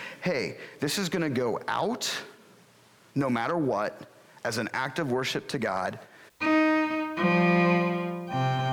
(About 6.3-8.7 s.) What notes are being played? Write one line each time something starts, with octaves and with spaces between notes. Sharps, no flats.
D#4
F3 G3
C3 G5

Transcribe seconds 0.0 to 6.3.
hey, this is going to go out no matter what as an act of worship to God